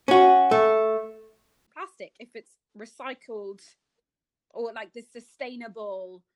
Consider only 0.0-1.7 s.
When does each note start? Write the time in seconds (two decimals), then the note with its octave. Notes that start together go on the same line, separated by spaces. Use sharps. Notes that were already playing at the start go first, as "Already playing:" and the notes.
0.08 C#4 F#4
0.51 A3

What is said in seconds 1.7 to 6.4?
plastic if it's recycled or like the sustainable